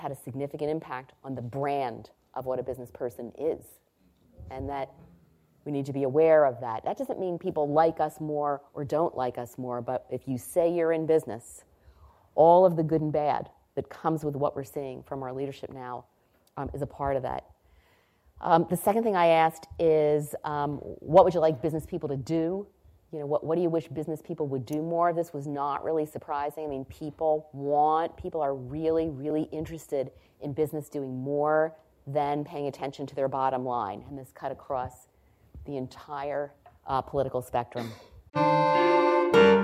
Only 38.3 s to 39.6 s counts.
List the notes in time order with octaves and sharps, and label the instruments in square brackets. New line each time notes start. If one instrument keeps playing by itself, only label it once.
[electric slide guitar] D#3 [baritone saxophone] D4 [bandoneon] C5
[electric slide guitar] F4 F#4
[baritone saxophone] F#2 [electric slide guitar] G3 A4 [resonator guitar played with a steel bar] A#4 [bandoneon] D5 A5